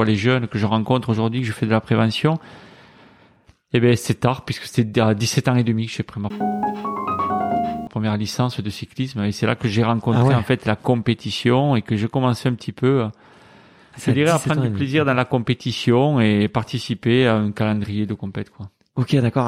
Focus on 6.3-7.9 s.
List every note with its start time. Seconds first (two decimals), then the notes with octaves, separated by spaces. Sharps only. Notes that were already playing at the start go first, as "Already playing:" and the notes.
Already playing: G#3
6.40 G#3 F#5
6.63 G#3 G#5
6.85 G#3 C#6
6.96 C6
7.07 F#2 D#6
7.19 C#6
7.30 G#3 F#5
7.40 F5
7.51 D#2 F5